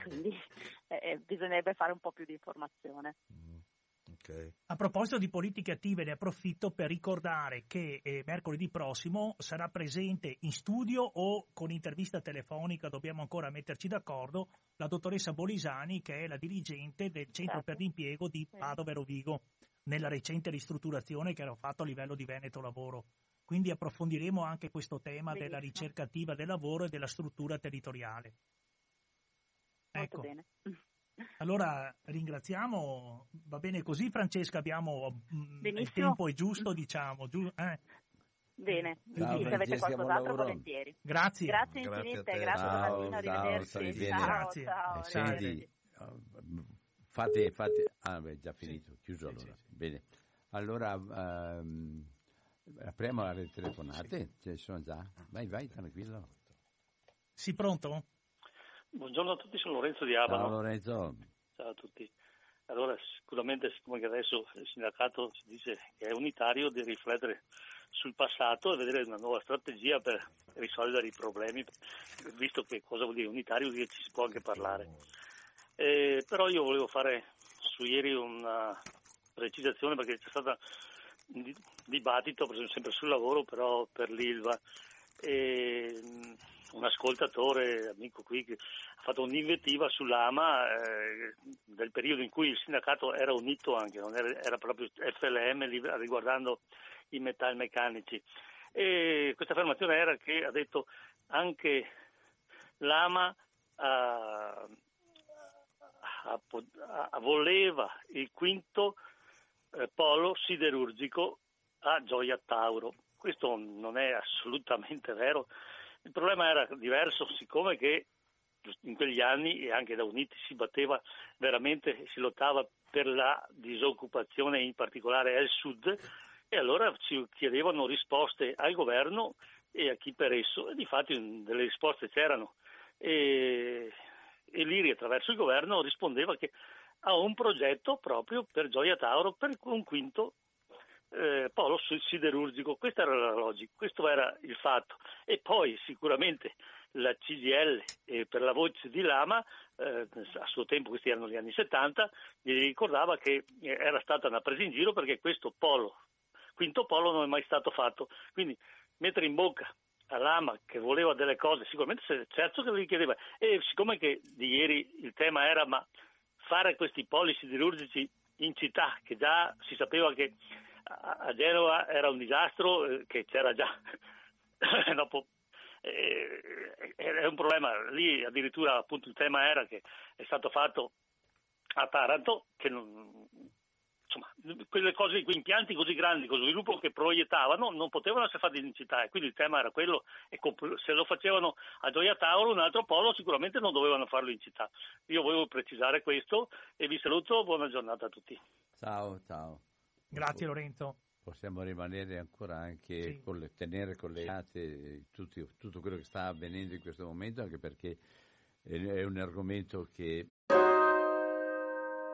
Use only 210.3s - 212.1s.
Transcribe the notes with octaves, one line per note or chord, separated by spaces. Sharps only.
D#4 F#4 C5 C#5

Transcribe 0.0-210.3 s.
quindi eh, eh, bisognerebbe fare un po' più di informazione. Mm, okay. A proposito di politiche attive, ne approfitto per ricordare che eh, mercoledì prossimo sarà presente in studio o con intervista telefonica, dobbiamo ancora metterci d'accordo, la dottoressa Bolisani che è la dirigente del Centro certo. per l'impiego di Padova Rovigo nella recente ristrutturazione che hanno fatto a livello di Veneto Lavoro. Quindi approfondiremo anche questo tema Benissimo. della ricerca attiva del lavoro e della struttura territoriale. Molto ecco. bene. Allora ringraziamo, va bene così Francesca, abbiamo mm, Benissimo. il tempo è giusto diciamo, giu, eh. Bene, ciao, se avete qualcos'altro volentieri. Grazie. Grazie infinite, grazie, grazie Domattina, arrivederci. Ciao, ciao, grazie. ciao. Eh, senti, fate, fate, ah beh, già finito, chiuso sì, allora. Sì, sì. Bene. Allora, um, Apriamo le telefonate, sì. ci sono già. Vai, vai, tranquillo. Sì, pronto? Buongiorno a tutti, sono Lorenzo di Abano. Ciao Lorenzo. Ciao a tutti. Allora, sicuramente, siccome adesso il sindacato si dice che è unitario, di riflettere sul passato e vedere una nuova strategia per risolvere i problemi, visto che cosa vuol dire unitario, vuol dire che ci si può anche parlare. Eh, però io volevo fare su ieri una precisazione perché c'è stata dibattito, per esempio sempre sul lavoro, però per l'ILVA. E, un ascoltatore, amico qui, che ha fatto un'invettiva sull'AMA eh, del periodo in cui il sindacato era unito anche, non era, era proprio FLM riguardando i metalmeccanici. E questa affermazione era che ha detto anche l'AMA uh, voleva il quinto eh, polo siderurgico a Gioia Tauro. Questo non è assolutamente vero. Il problema era diverso, siccome che in quegli anni e anche da Uniti si batteva veramente, si lottava per la disoccupazione in particolare al sud e allora ci chiedevano risposte al governo e a chi per esso e di fatto delle risposte c'erano e, e l'IRI attraverso il governo rispondeva che ha un progetto proprio per Gioia Tauro per un quinto eh, polo siderurgico. Questa era la logica, questo era il fatto. E poi sicuramente la CGL eh, per la voce di Lama, eh, a suo tempo, questi erano gli anni 70, gli ricordava che eh, era stata una presa in giro perché questo polo, quinto polo non è mai stato fatto. Quindi mettere in bocca a Lama che voleva delle cose, sicuramente certo che gli chiedeva. E siccome che di ieri il tema era ma fare questi poli siderurgici in città, che già si sapeva che a Genova era un disastro, eh, che c'era già dopo eh, è un problema. Lì addirittura appunto il tema era che è stato fatto a Taranto che non, insomma, quelle cose, quei impianti così grandi, con sviluppo che proiettavano, non potevano essere fatti in città e quindi il tema era quello, e se lo facevano a Gioia Tauro, un altro polo, sicuramente non dovevano farlo in città. Io volevo precisare questo e vi saluto, buona giornata a tutti. Ciao, ciao. Grazie Lorenzo. Possiamo rimanere ancora anche, sì. con le, tenere collegate tutti, tutto quello che sta avvenendo in questo momento, anche perché è un argomento che